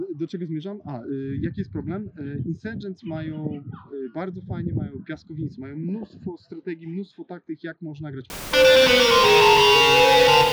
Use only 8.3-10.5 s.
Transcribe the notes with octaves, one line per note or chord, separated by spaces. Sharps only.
D4 C5
D4
C4
B3 B4
A#3
A#4
G#3
D#3 G#4
D3
C#3 G#4
A#4
B4
C5
B4
D3 A#4